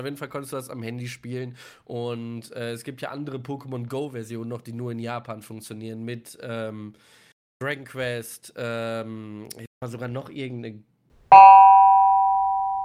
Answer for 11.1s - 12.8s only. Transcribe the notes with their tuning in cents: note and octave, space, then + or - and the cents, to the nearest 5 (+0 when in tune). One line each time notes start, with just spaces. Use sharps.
G5 -15 B5 -25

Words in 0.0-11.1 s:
Auf jeden Fall konntest du das am Handy spielen. Und äh, es gibt ja andere Pokémon Go-Versionen noch, die nur in Japan funktionieren. Mit ähm, Dragon Quest, ähm, war sogar noch irgendeine